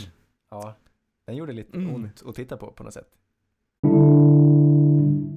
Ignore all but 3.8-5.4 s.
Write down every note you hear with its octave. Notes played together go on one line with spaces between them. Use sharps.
D3 G3 D4 E4